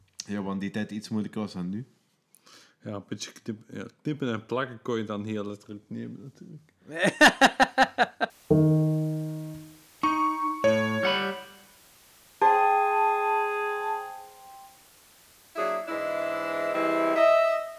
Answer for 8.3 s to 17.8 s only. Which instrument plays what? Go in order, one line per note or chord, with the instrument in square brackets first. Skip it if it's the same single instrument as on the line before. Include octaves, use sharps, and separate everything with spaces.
[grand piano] D#3
[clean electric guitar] D#4 [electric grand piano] C#6
[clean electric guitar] A2 [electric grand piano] C#5
[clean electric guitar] G3 F#5 B5
[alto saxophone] G#4 [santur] C5 G5 [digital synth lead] A5
[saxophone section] F#3 A#3 D4 E4 F#4 G#4
G#2 E3 G#3 D4 E4
E3 G3 G#3 C4 E4
D#5 E5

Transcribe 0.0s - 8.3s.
Ja, want die tijd iets moeilijker was dan nu. Ja, een beetje knip- ja, knippen en plakken kon je dan heel letterlijk nemen, natuurlijk.